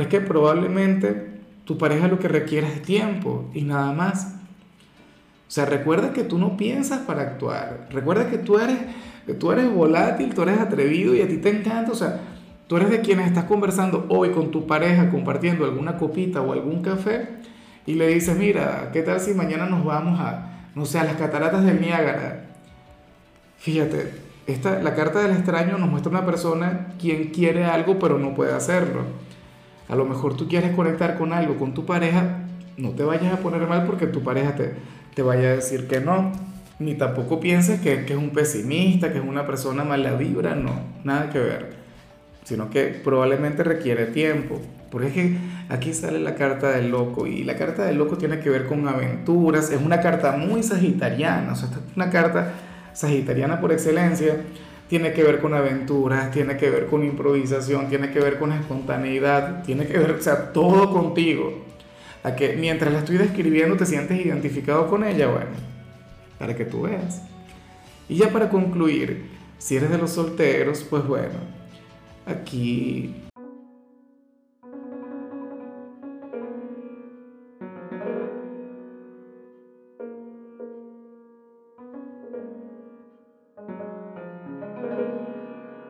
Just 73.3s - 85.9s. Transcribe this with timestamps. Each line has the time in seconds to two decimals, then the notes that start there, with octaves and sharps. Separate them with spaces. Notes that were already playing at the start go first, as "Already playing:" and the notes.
73.36 B3
73.43 C#4
74.63 B3
74.73 C#4
74.83 B3
74.92 C#4
75.02 B3
75.11 C#4
75.21 B3
75.31 C#4
75.41 B3
75.50 C#4
75.60 B3
76.03 C#4
76.22 C#4
76.33 A#3
76.41 B3
77.61 F#3
77.76 F3
77.91 F#3
78.00 G#3
78.06 A#3
78.16 A#3
78.21 B3
80.00 A#3
80.60 A#3
81.78 B3
81.94 C#4
82.23 A#3
82.33 A#3
82.38 G#3
83.57 G#3
83.68 F#3
83.79 G#3
84.16 F3
84.46 C#3
84.62 G#3
84.76 B3
84.83 A#3
84.91 G#3
84.98 A#3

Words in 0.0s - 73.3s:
es que probablemente tu pareja lo que requiere es tiempo y nada más. O sea, recuerda que tú no piensas para actuar. Recuerda que tú eres, tú eres volátil, tú eres atrevido y a ti te encanta. O sea, tú eres de quienes estás conversando hoy con tu pareja, compartiendo alguna copita o algún café y le dices, mira, ¿qué tal si mañana nos vamos a, no sé, a las cataratas del Niágara? Fíjate, esta, la carta del extraño nos muestra una persona quien quiere algo pero no puede hacerlo. A lo mejor tú quieres conectar con algo, con tu pareja, no te vayas a poner mal porque tu pareja te, te vaya a decir que no, ni tampoco pienses que, que es un pesimista, que es una persona mala vibra, no, nada que ver, sino que probablemente requiere tiempo. Porque es que aquí sale la carta del loco y la carta del loco tiene que ver con aventuras, es una carta muy sagitariana, o sea, esta es una carta sagitariana por excelencia, tiene que ver con aventuras, tiene que ver con improvisación, tiene que ver con espontaneidad, tiene que ver, o sea, todo contigo. A que mientras la estoy describiendo te sientes identificado con ella, bueno, para que tú veas. Y ya para concluir, si eres de los solteros, pues bueno, aquí,